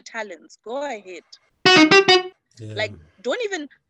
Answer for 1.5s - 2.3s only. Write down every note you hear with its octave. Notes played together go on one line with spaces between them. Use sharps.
F#4
D#4
G4
F#4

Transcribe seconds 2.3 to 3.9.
Yeah. like don't even